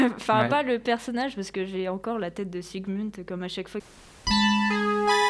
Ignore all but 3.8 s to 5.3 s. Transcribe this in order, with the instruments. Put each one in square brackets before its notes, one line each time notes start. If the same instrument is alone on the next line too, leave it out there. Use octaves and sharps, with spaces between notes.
[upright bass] G#3 C#4 [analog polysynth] A5 B5
[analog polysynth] G#4
[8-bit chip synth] G#5 B5 A6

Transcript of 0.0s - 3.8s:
Enfin Ouais. pas le personnage parce que j'ai encore la tête de Sigmund comme à chaque fois